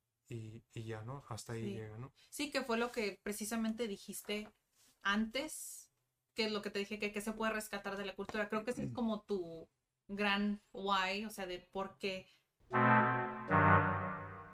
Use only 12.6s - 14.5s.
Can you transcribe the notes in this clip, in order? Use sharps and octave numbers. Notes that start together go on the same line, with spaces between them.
B2 A3 C4
G2 D#3 F#3